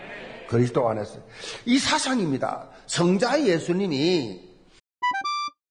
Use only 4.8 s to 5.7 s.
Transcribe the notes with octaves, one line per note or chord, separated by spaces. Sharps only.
B5
G5
D6